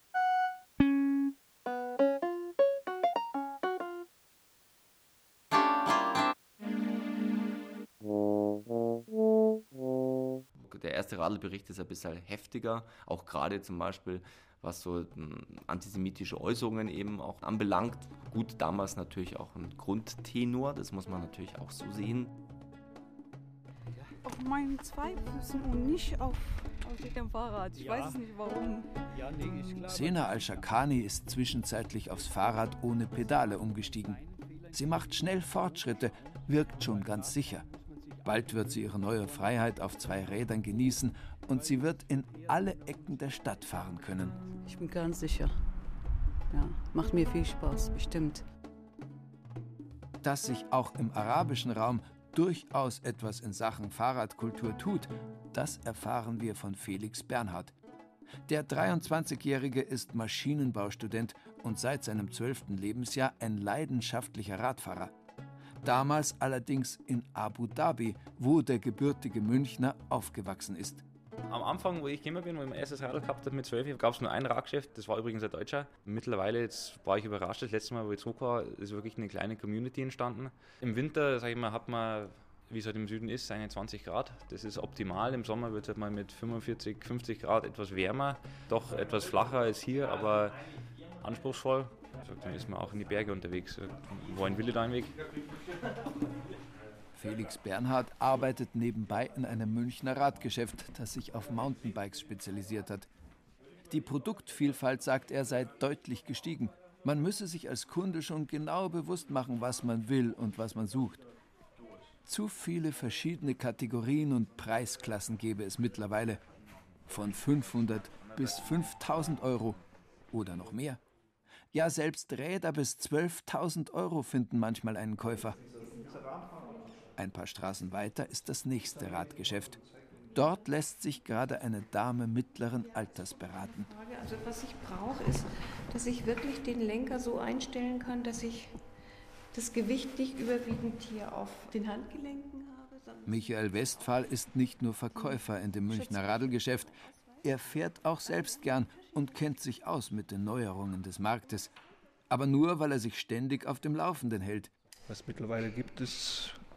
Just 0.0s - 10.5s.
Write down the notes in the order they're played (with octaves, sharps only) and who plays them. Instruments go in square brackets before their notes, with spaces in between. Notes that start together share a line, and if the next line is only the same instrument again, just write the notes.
[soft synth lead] F#5
[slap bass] C#4
[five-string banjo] B3
C#4
F4
C#5
F#4
F5
A#5
C#4
F#4
F4
[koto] A3 C#4 D4 F4 G4
G3 A#3 E4 F4
C4 D4 E5
[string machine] G#3 A#3 D4
[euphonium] G#2
A#2
A3
C3